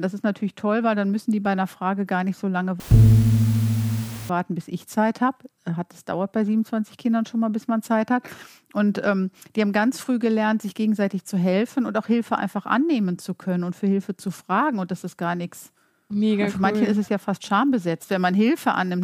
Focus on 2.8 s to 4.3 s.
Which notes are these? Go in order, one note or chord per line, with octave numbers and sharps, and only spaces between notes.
A2 A#3